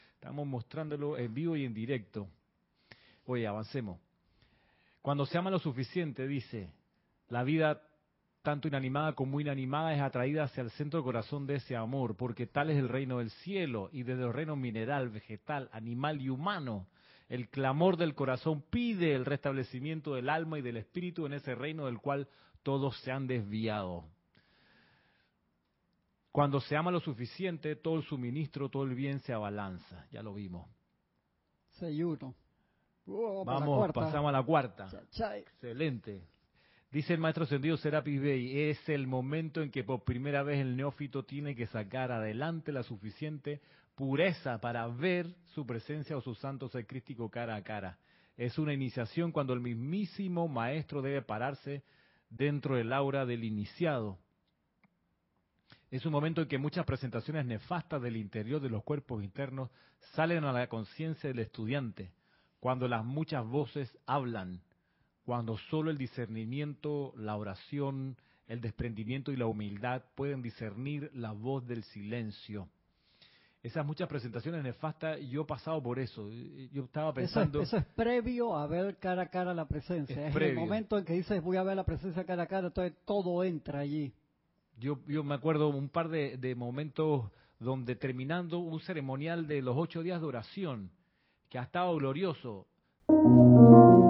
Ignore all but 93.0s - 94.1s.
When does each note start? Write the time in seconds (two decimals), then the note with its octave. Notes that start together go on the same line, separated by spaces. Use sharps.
93.09 D#4
93.25 B2
93.40 B2
93.56 A#3
93.72 F4
93.87 F#3